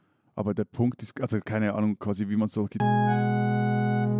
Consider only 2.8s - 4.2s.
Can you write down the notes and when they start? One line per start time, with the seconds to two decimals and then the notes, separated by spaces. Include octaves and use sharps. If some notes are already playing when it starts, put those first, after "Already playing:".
Already playing: B2 G#3 G#5
3.07 F#5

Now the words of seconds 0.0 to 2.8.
Aber der Punkt ist, also keine Ahnung, quasi wie man solche